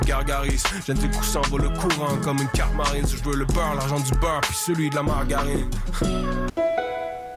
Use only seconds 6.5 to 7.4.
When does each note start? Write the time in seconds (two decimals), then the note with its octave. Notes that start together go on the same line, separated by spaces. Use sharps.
6.57 E4
6.77 B4 F#5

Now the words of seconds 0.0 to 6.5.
gargarisent. J'aime des coups sans le courant comme une carte marine. Je veux le beurre, l'argent du beurre, puis celui de la margarine. puis